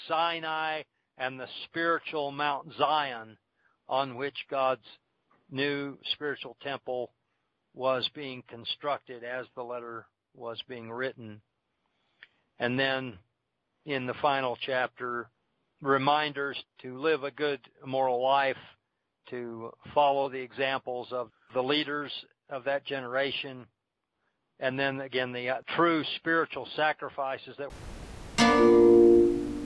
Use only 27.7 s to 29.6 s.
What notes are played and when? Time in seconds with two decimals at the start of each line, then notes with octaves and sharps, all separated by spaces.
28.38 A#3 B3 D4
28.59 A#2